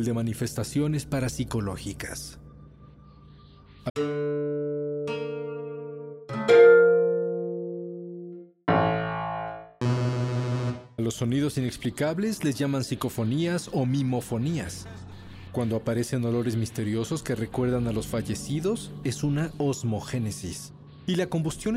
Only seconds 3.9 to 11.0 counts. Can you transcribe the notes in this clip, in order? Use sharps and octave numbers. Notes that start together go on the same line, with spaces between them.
D3
A#3
C#3 A3
F3 A#4 F5
A1
B2